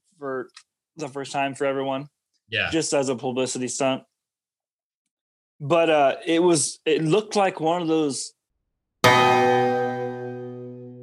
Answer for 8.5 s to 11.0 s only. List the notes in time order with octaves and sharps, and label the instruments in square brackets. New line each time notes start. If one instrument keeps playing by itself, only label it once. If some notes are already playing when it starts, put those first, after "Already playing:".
[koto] B2 [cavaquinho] D#5 G5